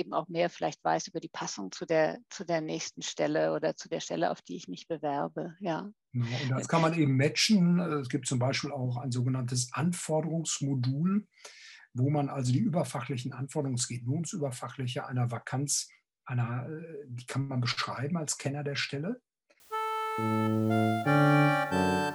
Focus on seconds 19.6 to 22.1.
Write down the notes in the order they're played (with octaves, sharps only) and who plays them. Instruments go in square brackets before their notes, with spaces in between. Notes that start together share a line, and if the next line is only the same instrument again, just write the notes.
[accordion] A4
[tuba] A2
[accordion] F5
[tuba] D3 [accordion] C#4 D5 G5
[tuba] F#2 [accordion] D3 A5 G6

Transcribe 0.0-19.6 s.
eben auch mehr vielleicht weiß über die Passung zu der, zu der nächsten Stelle oder zu der Stelle, auf die ich mich bewerbe. Ja. Genau, und das kann man eben matchen. Es gibt zum Beispiel auch ein sogenanntes Anforderungsmodul, wo man also die überfachlichen Anforderungen, es geht nur ums Überfachliche einer Vakanz, einer, die kann man beschreiben als Kenner der Stelle.